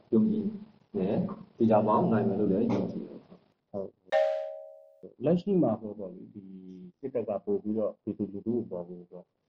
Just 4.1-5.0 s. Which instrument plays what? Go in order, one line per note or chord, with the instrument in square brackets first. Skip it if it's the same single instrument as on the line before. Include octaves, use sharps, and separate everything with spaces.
[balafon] C#5 D#5 G5